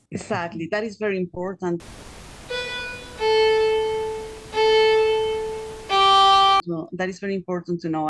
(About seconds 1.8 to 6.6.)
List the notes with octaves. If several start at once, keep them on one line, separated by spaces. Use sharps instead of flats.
B4
A4
A4
G4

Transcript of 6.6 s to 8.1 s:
To, that is very important to know.